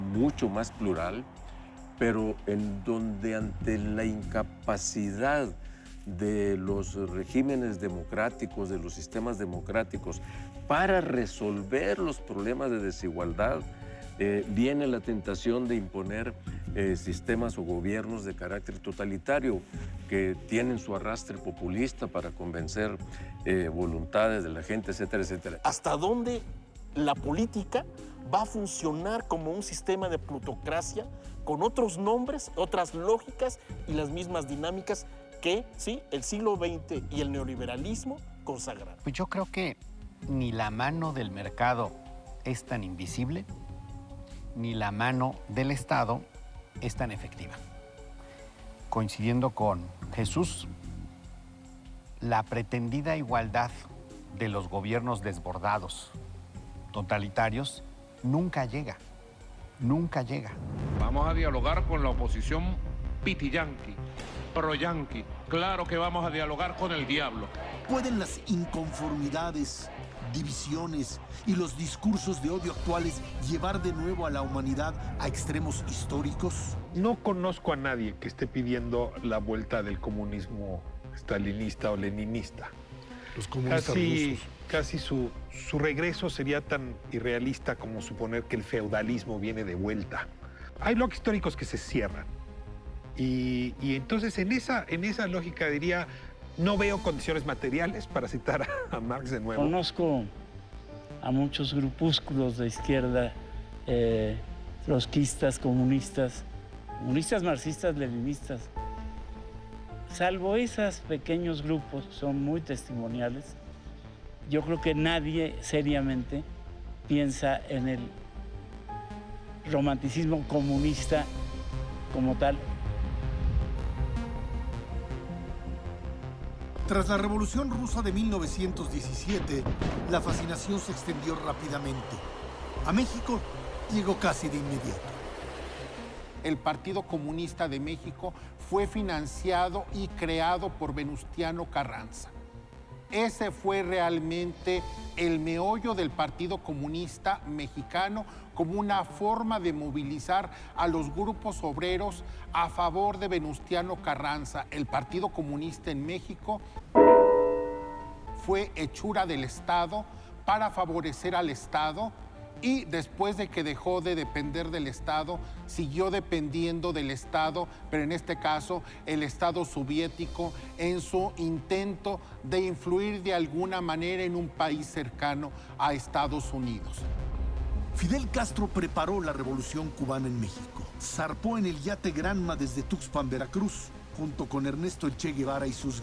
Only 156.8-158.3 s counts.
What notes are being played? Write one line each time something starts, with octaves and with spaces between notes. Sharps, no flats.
D4 G#4 B4 E5 A#5 B5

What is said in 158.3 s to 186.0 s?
fue hechura del Estado para favorecer al Estado y después de que dejó de depender del Estado, siguió dependiendo del Estado, pero en este caso el Estado soviético en su intento de influir de alguna manera en un país cercano a Estados Unidos. Fidel Castro preparó la revolución cubana en México. Zarpó en el yate Granma desde Tuxpan, Veracruz, junto con Ernesto Che Guevara y sus